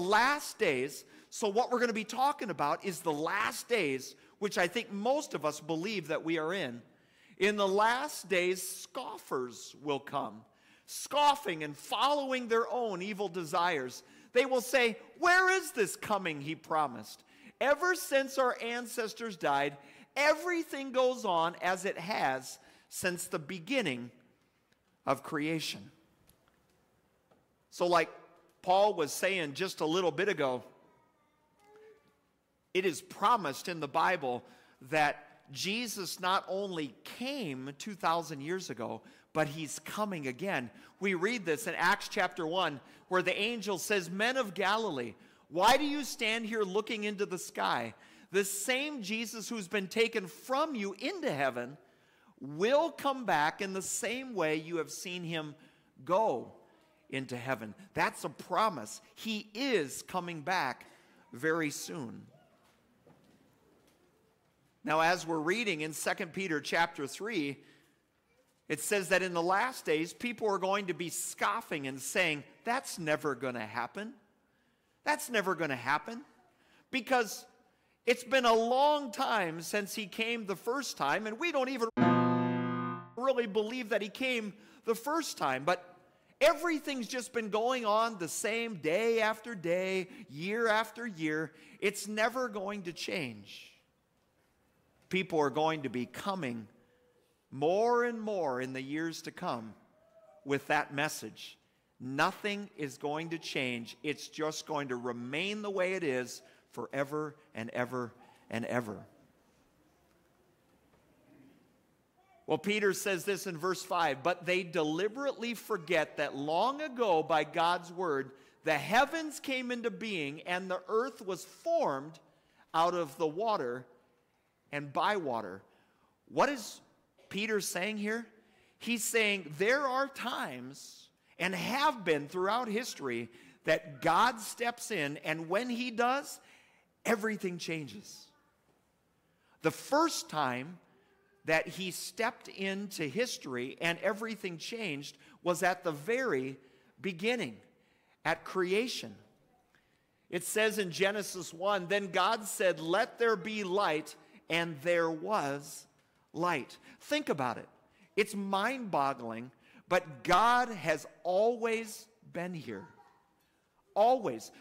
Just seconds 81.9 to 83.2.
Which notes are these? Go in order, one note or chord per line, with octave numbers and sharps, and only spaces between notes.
B2 F3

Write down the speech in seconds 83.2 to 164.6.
really believe that he came the first time. But everything's just been going on the same day after day, year after year. It's never going to change people are going to be coming more and more in the years to come with that message Nothing is going to change. It's just going to remain the way it is forever and ever and ever. Well, Peter says this in verse 5 But they deliberately forget that long ago, by God's word, the heavens came into being and the earth was formed out of the water and by water. What is Peter saying here? He's saying there are times, and have been throughout history, that God steps in, and when he does, everything changes. The first time that he stepped into history and everything changed was at the very beginning, at creation. It says in Genesis 1 Then God said, Let there be light, and there was light. Think about it. It's mind boggling, but God has always been here. Always.